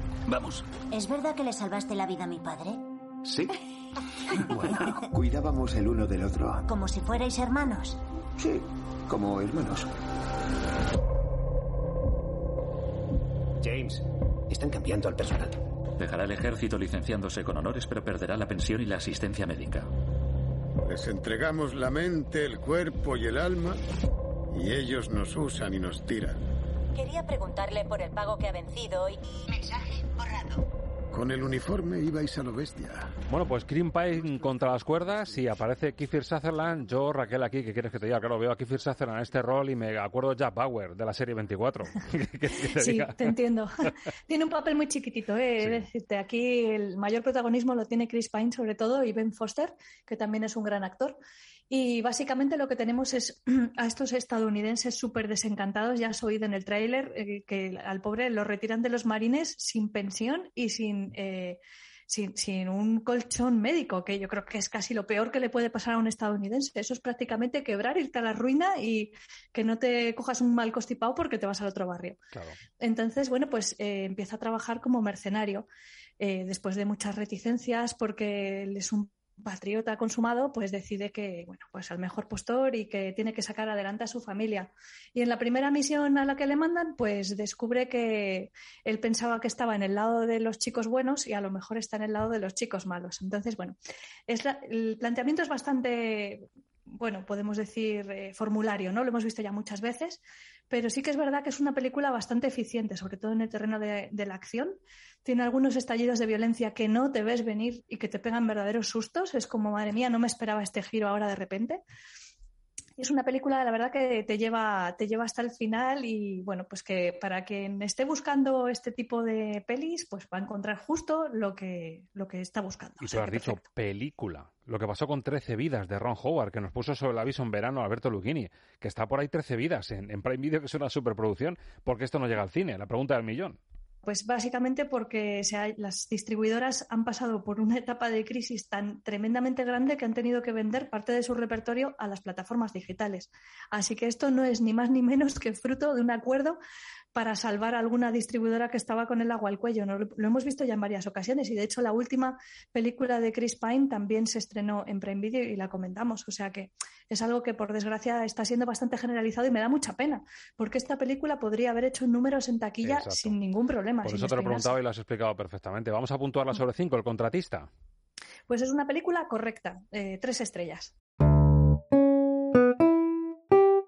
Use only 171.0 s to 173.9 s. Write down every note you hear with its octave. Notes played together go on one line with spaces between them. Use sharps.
D2
C#4
B3
E4
G4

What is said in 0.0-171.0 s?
vamos. ¿Es verdad que le salvaste la vida a mi padre? Sí. Bueno, cuidábamos el uno del otro. ¿Como si fuerais hermanos? Sí, como hermanos. James, están cambiando al personal. Dejará el ejército licenciándose con honores, pero perderá la pensión y la asistencia médica. Les entregamos la mente, el cuerpo y el alma, y ellos nos usan y nos tiran. Quería preguntarle por el pago que ha vencido y... Mensaje borrado. Con el uniforme ibais a lo bestia. Bueno, pues Green Pine contra las cuerdas y aparece Kiefer Sutherland. Yo, Raquel, aquí, ¿qué quieres que te diga? Claro, veo a Kiefer Sutherland en este rol y me acuerdo de Jack Bauer, de la serie 24. ¿Qué- qué te Sí, diga? te entiendo. tiene un papel muy chiquitito, ¿eh? Decirte. Aquí el mayor protagonismo lo tiene Chris Pine, sobre todo, y Ben Foster, que también es un gran actor. Y básicamente lo que tenemos es a estos estadounidenses súper desencantados, ya has oído en el tráiler, eh, que al pobre lo retiran de los marines sin pensión y sin, eh, sin, sin un colchón médico, que yo creo que es casi lo peor que le puede pasar a un estadounidense. Eso es prácticamente quebrar, irte a la ruina y que no te cojas un mal constipado porque te vas al otro barrio. Claro. Entonces, bueno, pues eh, empieza a trabajar como mercenario. Eh, después de muchas reticencias, porque él es un patriota consumado, pues decide que, bueno, pues al mejor postor y que tiene que sacar adelante a su familia. Y en la primera misión a la que le mandan, pues descubre que él pensaba que estaba en el lado de los chicos buenos y a lo mejor está en el lado de los chicos malos. Entonces, bueno, el planteamiento es bastante, bueno, podemos decir eh, formulario, ¿no? Lo hemos visto ya muchas veces, pero sí que es verdad que es una película bastante eficiente, sobre todo en el terreno de, de la acción. Tiene algunos estallidos de violencia que no te ves venir y que te pegan verdaderos sustos. Es como, madre mía, no me esperaba este giro ahora de repente. Es una película, la verdad, que te lleva, te lleva hasta el final y bueno, pues que para quien esté buscando este tipo de pelis, pues va a encontrar justo lo que, lo que está buscando. Y O tú sea lo has dicho, película. Lo que pasó con 13 vidas de Ron Howard, que nos puso sobre el aviso en verano Alberto Lucchini, que está por ahí 13 vidas en, en Prime Video, que es una superproducción, porque esto no llega al cine, la pregunta del millón. Pues básicamente porque las distribuidoras han pasado por una etapa de crisis tan tremendamente grande que han tenido que vender parte de su repertorio a las plataformas digitales. Así que esto no es ni más ni menos que fruto de un acuerdo para salvar a alguna distribuidora que estaba con el agua al cuello. ¿no? Lo hemos visto ya en varias ocasiones y de hecho la última película de Chris Pine también se estrenó en Prime Video y la comentamos. O sea que es algo que por desgracia está siendo bastante generalizado y me da mucha pena porque esta película podría haber hecho números en taquilla Exacto. sin ningún problema. Por eso te lo he preguntado y lo has explicado perfectamente. Vamos a puntuarla sobre 5, el contratista. Pues es una película correcta, eh, tres estrellas.